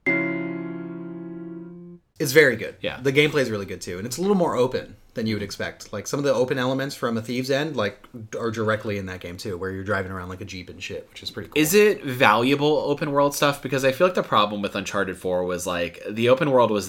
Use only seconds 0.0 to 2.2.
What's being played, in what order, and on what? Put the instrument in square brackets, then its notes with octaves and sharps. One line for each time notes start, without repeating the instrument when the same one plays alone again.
[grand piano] C#3 C#4 [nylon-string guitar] F3 [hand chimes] E4 F#4 [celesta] C7